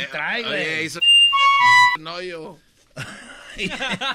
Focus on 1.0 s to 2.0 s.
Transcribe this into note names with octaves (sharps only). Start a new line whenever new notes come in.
F7
C#6
B5